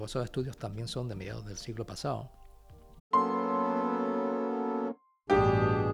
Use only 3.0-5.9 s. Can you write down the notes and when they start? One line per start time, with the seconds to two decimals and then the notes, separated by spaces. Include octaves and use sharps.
3.13 F#3 A#3 B3 C#4 A4 C6
5.30 A1 G2 B2 G3 D4 G4 G#4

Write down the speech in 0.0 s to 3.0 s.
pues esos estudios también son de mediados del siglo pasado.